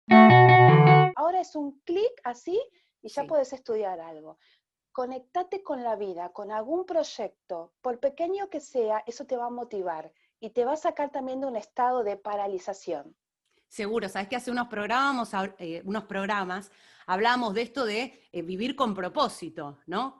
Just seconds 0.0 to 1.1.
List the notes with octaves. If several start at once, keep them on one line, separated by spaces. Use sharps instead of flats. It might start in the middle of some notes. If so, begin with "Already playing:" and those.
A3 F#4
B2 F#4
F#4
B2
D3 E3
F#4